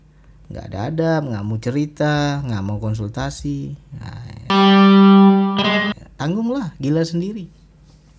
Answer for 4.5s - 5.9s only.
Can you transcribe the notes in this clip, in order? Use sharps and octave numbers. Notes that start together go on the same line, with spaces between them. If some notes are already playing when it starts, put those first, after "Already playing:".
Already playing: G3
G3
G#3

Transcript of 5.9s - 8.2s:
tanggunglah gila sendiri.